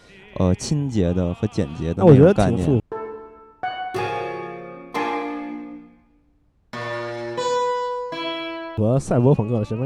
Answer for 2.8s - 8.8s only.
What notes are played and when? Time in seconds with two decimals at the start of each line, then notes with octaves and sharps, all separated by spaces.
2.92 A4
3.63 F#5
3.94 C#3 F3 A#3 F#4 G#5
4.94 F3 A#3 D4 G#5 A5 C6
6.73 A#2
7.37 B4
8.12 E4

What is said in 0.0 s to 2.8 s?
呃清洁的和简洁的那我觉得挺符。